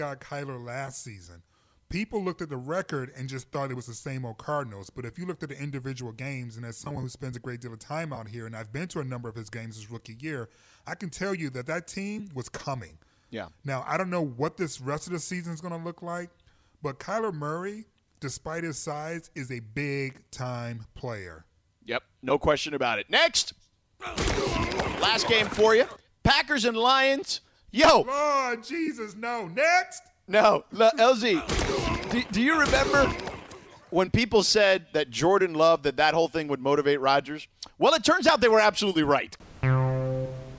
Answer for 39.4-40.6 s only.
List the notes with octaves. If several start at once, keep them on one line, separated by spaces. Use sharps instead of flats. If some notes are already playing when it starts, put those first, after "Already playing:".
C3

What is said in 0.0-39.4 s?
God Kyler last season. People looked at the record and just thought it was the same old Cardinals. But if you looked at the individual games, and as someone who spends a great deal of time out here, and I've been to a number of his games his rookie year, I can tell you that that team was coming. Yeah. Now, I don't know what this rest of the season is going to look like, but Kyler Murray, despite his size, is a big time player. Yep, no question about it. Next, last game for you Packers and Lions. Yo, Lord Jesus, no. Next. No, L- LZ, do, do you remember when people said that Jordan Love, that that whole thing would motivate Rodgers? Well, it turns out they were absolutely right.